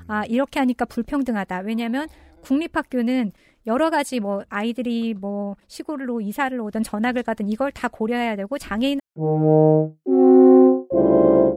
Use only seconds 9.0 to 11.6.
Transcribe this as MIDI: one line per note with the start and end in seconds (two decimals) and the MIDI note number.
9.18 9.81 51
10.08 10.76 60
10.08 10.76 66
10.92 11.48 38
10.92 11.48 49
10.92 11.48 55
10.92 11.48 64
10.92 11.48 65
10.92 11.48 72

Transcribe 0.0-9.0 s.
아 이렇게 하니까 불평등하다. 왜냐하면 국립학교는 여러 가지 뭐 아이들이 뭐 시골로 이사를 오든 전학을 가든 이걸 다 고려해야 되고 장애인